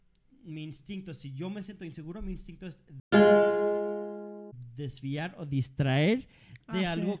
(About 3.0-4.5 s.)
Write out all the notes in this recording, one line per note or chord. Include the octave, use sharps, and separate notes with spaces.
G#3 F4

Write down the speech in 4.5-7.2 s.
desviar o distraer de Ah, algo sí.